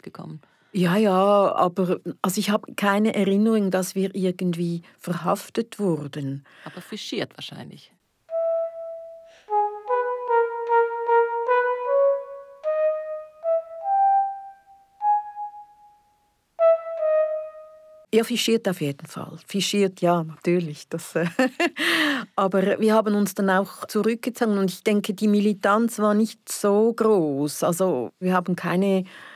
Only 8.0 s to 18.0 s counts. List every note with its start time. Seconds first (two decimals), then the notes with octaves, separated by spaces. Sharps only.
8.31 E5
9.50 G#4
9.89 B4
10.29 A#4
10.69 A#4
11.08 A#4
11.48 B4
11.87 C#5
12.65 D#5
13.44 E5
13.84 G5
15.02 G#5
16.60 E5
17.00 D#5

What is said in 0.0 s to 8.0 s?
gekommen? Ja, ja, aber also ich habe keine Erinnerung, dass wir irgendwie verhaftet wurden. Aber fischiert wahrscheinlich.